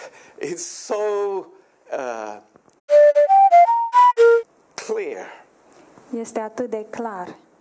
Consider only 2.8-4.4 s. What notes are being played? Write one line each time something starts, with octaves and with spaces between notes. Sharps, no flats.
D5
D5
G5
F5
A#5
B5
A#4